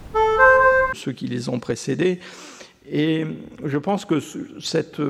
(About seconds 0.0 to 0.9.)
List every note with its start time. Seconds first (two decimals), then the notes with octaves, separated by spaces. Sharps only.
0.15 A4
0.38 C5
0.61 C5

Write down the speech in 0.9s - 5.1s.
ceux qui les ont précédés. Et je pense que cette,